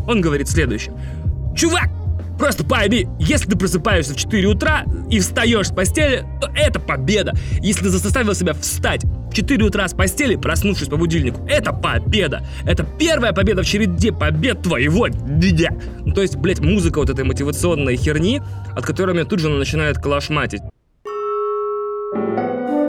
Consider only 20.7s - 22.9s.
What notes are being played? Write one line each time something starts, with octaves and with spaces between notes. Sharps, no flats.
G#4 C#6 E6
A2 F3 G3
B3 C5 F#5
D4 C5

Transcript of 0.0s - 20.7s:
Он говорит следующее. Чувак, Просто пойми, если ты просыпаешься в 4 утра и встаешь с постели, то это победа. Если ты заставил себя встать в 4 утра с постели, проснувшись по будильнику, это победа. Это первая победа в череде побед твоего дня. Ну, то есть, блядь, музыка вот этой мотивационной херни, от которой меня тут же начинает калашматить.